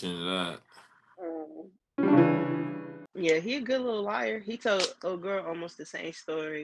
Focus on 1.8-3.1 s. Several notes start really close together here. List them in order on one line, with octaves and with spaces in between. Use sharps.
C#4 G3 D4 C#3 E3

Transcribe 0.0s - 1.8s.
into that. Um,